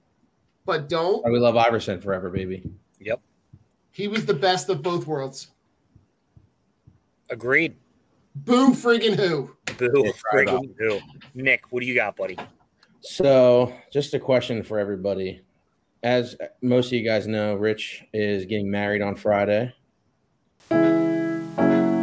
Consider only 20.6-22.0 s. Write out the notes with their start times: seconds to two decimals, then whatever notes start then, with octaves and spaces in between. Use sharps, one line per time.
20.71 C#3 E3 G#3 E4
21.58 C#3 F#3 A#3 C#4 E4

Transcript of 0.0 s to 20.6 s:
but don't we love Iverson forever, baby. Yep. he was the best of both worlds Agreed. Boo friggin' who Boo. Yeah, try Friggin' boo. Nick, what do you got, buddy? So, just a question for everybody. As most of you guys know, Rich is getting married on Friday.